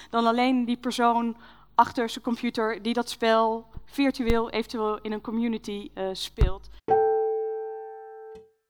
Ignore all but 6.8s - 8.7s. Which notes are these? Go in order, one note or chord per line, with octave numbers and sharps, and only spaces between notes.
A4 G5